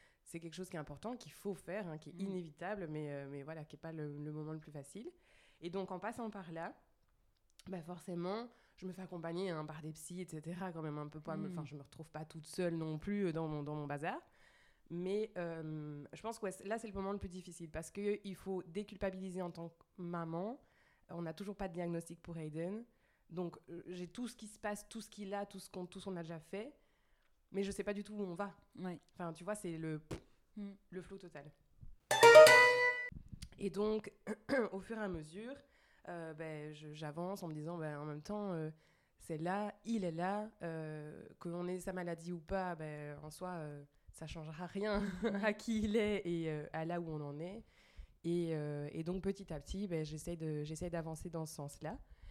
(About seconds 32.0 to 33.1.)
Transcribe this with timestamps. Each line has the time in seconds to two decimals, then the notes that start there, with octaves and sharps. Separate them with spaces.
32.11 A5
32.23 A#4
32.35 D#5
32.47 B4